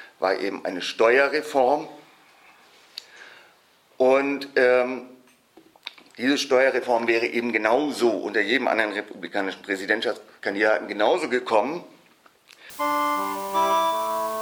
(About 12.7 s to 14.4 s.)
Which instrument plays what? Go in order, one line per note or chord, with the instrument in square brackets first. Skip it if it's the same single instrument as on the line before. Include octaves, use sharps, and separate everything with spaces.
[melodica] D4 C6
G3
E4 D6
A3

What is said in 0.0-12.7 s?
war eben eine Steuerreform. Und ähm, diese Steuerreform wäre eben genauso unter jedem anderen republikanischen Präsidentschaftskandidaten genauso gekommen.